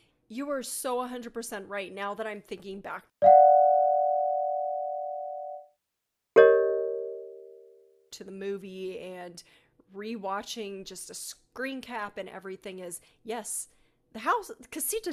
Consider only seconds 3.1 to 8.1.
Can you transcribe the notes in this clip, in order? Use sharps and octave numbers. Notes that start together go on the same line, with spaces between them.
D5 F5 F#5
G4 A#4 C#5 D#5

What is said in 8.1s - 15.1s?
to the movie and rewatching just a screen cap and everything is yes the house casita